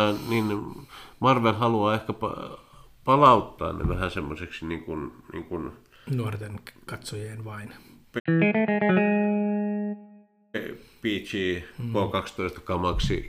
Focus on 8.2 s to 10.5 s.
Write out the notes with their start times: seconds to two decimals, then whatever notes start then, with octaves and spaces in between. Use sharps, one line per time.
8.28 E3
8.42 G#3
8.55 A3
8.68 G#3
8.81 G#3
8.89 F#3
8.97 G#3